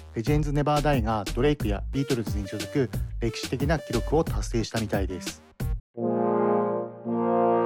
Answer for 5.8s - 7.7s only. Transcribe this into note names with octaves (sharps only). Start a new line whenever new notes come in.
A#2 F3 G#3
A#2 F3 A#3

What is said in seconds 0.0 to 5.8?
レジェンズ・ネバー・ダイがドレイクやビートルズに続く歴史的な記録を達成したみたいです。